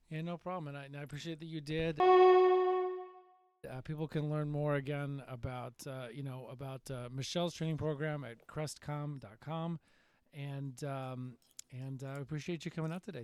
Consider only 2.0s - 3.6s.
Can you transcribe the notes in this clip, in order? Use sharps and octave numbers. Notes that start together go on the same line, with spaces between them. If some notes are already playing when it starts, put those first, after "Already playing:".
Already playing: F#4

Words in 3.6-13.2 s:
Uh, people can learn more again about uh, you know about uh, Michelle's training program at crestcom.com, and um, and uh, I appreciate you coming out today.